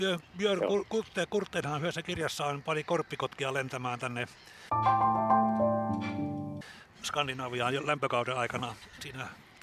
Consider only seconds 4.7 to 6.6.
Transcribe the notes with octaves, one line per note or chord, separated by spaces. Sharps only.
A2 A5 D6
G5 C6
A3 G5 C6
E5 A5
A3 G5 C6
A2 D5
G2
D3